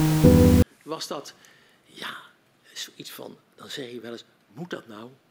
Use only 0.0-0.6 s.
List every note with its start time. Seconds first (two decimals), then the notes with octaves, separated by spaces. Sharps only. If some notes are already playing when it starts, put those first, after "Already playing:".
Already playing: D#3
0.24 E2 G2 B3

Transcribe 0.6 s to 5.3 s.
was dat, ja, zoiets van, dan zeg je wel eens, moet dat nou?